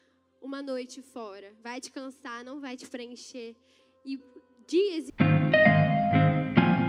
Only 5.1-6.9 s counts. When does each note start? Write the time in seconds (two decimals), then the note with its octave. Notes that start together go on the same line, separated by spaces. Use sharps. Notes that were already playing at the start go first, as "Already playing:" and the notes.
5.20 G#2 D#3 C4 F4
5.54 D#5
5.65 G#2 D#3 G#3 C4 F5
6.11 G#2 D#3 G#3 C4
6.57 A#2 F3 C4 F4 G#5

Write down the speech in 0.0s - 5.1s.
uma noite fora. Vai te cansar, não vai te preencher. E dias